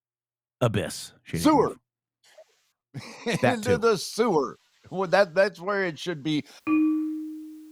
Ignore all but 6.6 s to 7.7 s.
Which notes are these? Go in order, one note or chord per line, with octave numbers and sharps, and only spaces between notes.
D#4